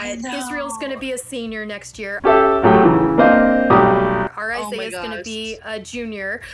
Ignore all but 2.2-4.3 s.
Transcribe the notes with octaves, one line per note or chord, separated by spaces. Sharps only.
C#4 G4 A4 E5
A1 F#3 A3 G4 G#4 G5
C#3 E3
A#3 C4 D4 C5 D#5 F5
B1 G3 A3 G4 D#6